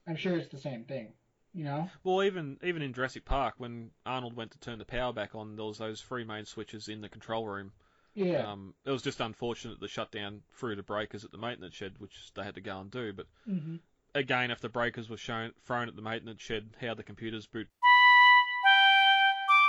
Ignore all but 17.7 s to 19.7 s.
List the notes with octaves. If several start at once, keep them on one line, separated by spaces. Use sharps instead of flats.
B5
G5
D6